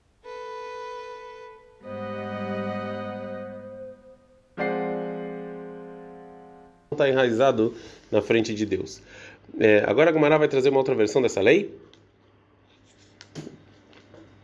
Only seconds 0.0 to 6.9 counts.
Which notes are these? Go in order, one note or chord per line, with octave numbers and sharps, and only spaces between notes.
A4 B4
G#2 G3 B3 C5 D#5 F#5
F3 G#3 C4 D5 F#5 C7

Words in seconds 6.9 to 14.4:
estar tá enraizado na frente de Deus. É, agora a Gumara vai trazer uma outra versão dessa lei.